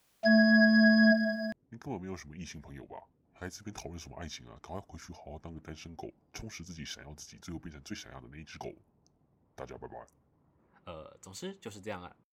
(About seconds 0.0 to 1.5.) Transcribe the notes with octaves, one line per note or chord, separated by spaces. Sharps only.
A3 G#6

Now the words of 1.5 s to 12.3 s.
你根本没有什么异性朋友吧？还在这边讨论什么爱情啊？赶快回去好好当个单身狗，充实自己，闪耀自己，最后变成最闪耀的那一只狗。大家拜拜。呃，总之就是这样了。